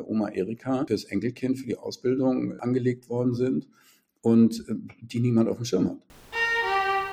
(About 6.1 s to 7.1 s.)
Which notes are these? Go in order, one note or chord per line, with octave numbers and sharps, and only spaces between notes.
A#4
G4